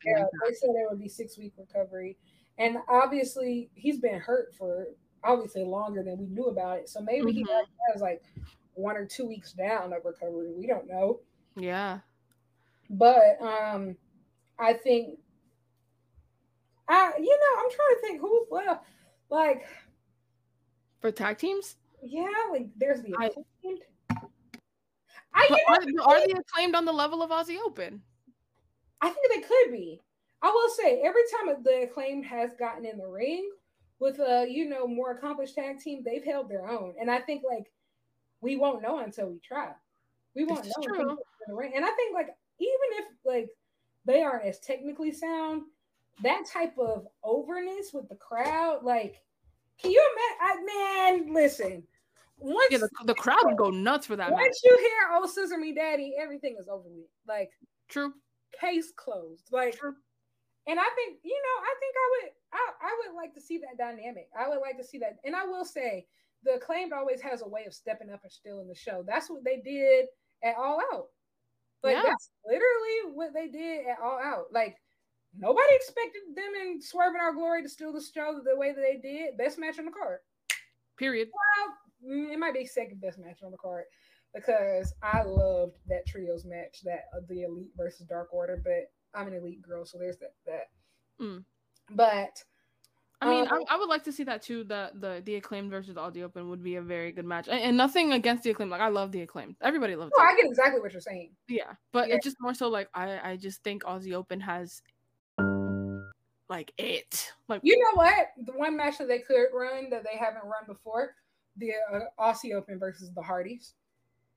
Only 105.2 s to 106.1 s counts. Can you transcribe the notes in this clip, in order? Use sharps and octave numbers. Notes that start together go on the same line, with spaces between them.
G2 F6
G2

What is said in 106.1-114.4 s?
like it. Like you know what, the one match that they could run that they haven't run before, the uh, Aussie Open versus the Hardys.